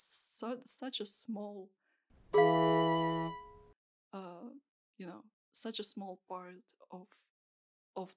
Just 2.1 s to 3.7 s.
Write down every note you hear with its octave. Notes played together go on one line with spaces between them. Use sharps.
E3 G#4 F5 B5